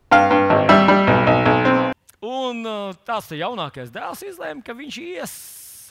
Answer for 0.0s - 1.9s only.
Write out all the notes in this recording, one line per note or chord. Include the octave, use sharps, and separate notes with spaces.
G2 F5
G2
G#1
G3 E5
G3
B1
B1
B1
C4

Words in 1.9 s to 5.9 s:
un uh, tās jaunākais dēls izlēma, ka viņš ies